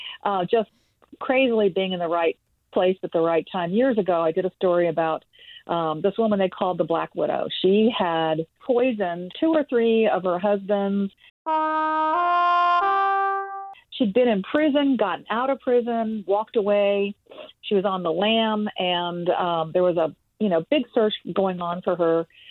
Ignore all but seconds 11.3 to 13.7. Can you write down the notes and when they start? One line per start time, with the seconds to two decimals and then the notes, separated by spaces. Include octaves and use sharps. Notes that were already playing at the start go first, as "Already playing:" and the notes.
11.47 D#4
12.14 F4
12.81 G4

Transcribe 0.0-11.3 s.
uh, just crazily being in the right place at the right time. Years ago, I did a story about um, this woman they called the Black Widow. She had poisoned two or three of her husbands.